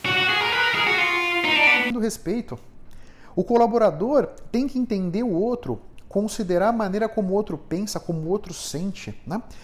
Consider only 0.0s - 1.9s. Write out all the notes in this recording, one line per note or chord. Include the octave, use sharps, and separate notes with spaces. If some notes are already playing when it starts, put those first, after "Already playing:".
F#4
F#4
G#4
A#4
B4
A#4
G#4
F#4
F4
D#4
D4
B3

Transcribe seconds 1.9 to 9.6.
do respeito. O colaborador tem que entender o outro, considerar a maneira como o outro pensa, como o outro sente. Né?